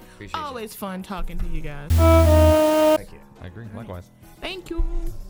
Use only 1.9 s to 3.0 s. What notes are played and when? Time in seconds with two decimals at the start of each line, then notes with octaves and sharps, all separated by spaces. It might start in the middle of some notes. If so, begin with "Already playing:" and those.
Already playing: E2
1.99 E4
2.28 D#4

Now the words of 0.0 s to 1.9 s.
Appreciate you. Always fun talking to you guys.